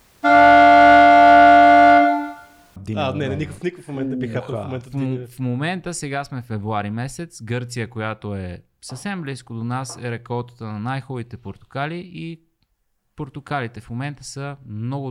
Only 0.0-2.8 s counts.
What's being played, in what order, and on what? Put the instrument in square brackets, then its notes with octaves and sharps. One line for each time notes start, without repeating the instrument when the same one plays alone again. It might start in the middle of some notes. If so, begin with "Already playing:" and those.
[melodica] D4 F5